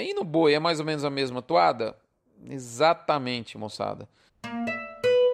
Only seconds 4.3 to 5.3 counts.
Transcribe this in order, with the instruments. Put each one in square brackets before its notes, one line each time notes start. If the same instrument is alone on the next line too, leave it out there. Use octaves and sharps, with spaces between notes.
[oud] A#3
E5
B4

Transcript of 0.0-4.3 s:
E no boi é mais ou menos a mesma toada? Exatamente, moçada.